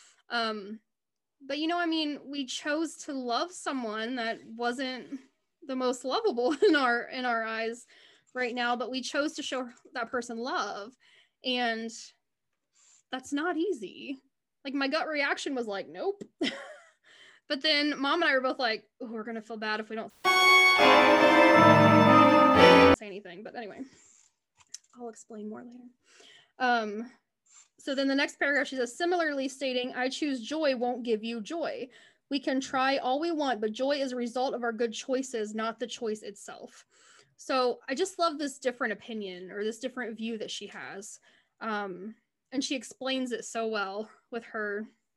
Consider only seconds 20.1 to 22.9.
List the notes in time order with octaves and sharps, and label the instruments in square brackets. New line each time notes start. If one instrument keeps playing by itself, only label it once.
[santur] F#4 G#5 [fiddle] C#6
[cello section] C4 E4 G#4 [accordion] D#4 D5 [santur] B4 F5 [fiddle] A5
[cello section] E4 C5
[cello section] A2 D#3 G3 [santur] E5 B5
[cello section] C4 D4 [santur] D#6
[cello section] F2 C#4 D#4 [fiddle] G4 B4 [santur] A4 [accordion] G#5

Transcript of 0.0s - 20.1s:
Um, but you know, I mean, we chose to love someone that wasn't the most lovable in our in our eyes right now, but we chose to show that person love, and that's not easy. Like my gut reaction was like, nope. but then mom and I were both like, we're gonna feel bad if we don't